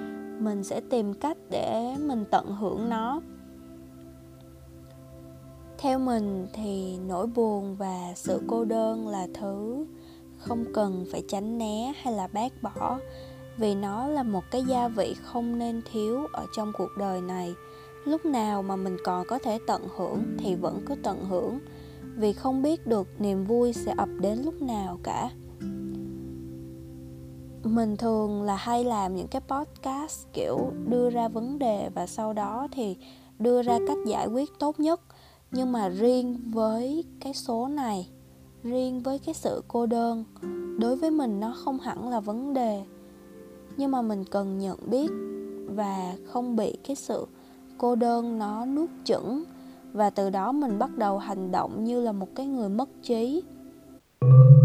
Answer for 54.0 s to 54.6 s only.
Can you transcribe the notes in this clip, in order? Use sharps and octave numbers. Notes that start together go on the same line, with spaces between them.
C3
C#3
D3